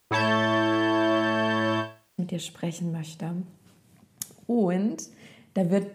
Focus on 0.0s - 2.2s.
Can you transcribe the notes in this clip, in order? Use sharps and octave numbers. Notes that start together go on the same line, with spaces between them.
A2 E4 C#5 A5 G6